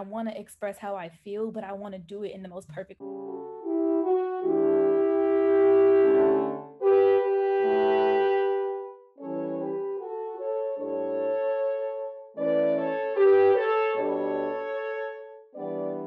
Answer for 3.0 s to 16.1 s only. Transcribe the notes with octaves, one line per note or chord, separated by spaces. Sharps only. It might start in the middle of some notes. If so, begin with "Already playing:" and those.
Already playing: C#3 G3 C#4
F#4 A4
E4 G4
F#4
E3 A3 D4 E4 G4
D3 A3 C#4
G4 B4
G4 B4
A2 F#3 A3
E3 G3 C#4 A4 C#5
G4 B4
F#4 A4
A4 C#5
A2 G3 D4 A4 C#5
E3 A3 C#4 B4 D5
A4 C#5
G4 B4
A4 C#5
B2 G3 D4 A4 C#5
E3 G3 B3 D4 B4 D5